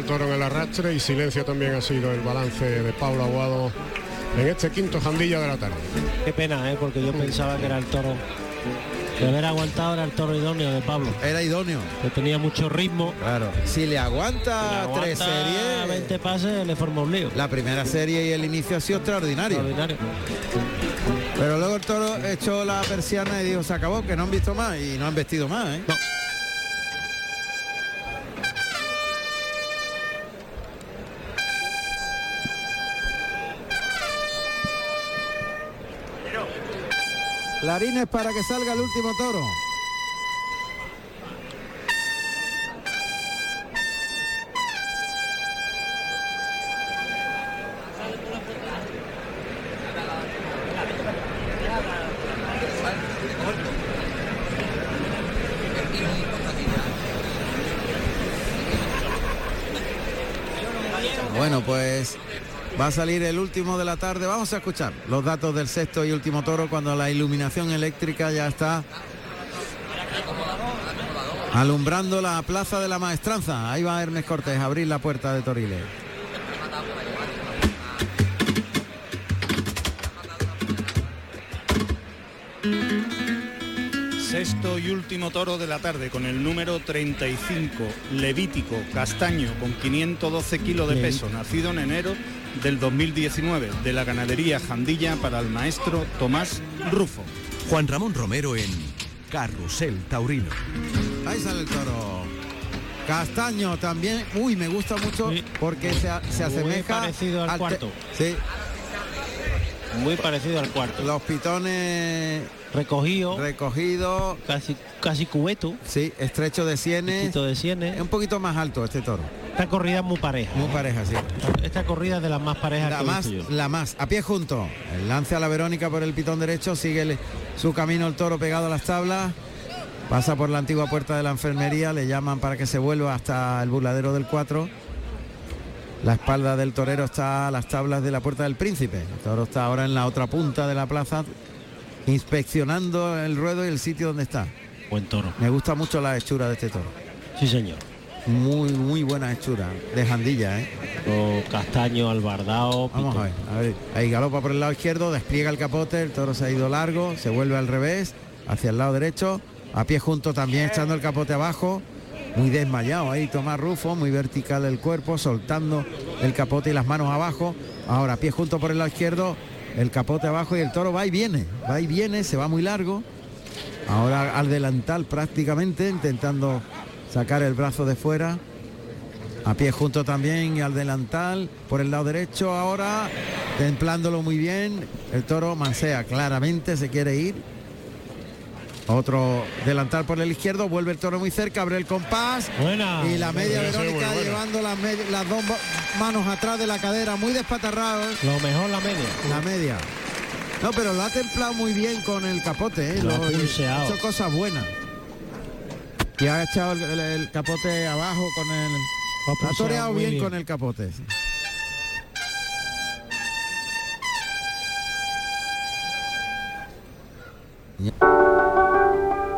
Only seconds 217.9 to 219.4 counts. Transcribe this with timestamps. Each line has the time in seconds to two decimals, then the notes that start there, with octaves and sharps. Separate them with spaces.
218.01 G3 D4 F#4 A4
218.19 F#4
218.39 F#4
218.56 F#4
218.74 G4
218.93 G4
219.11 G4